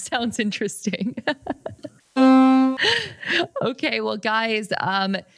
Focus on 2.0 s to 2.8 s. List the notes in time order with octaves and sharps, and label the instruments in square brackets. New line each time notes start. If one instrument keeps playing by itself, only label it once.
[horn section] C4